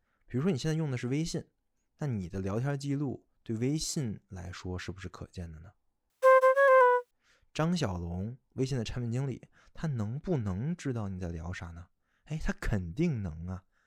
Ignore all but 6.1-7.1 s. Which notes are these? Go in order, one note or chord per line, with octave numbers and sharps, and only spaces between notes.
C5
C5
C#5
C5
B4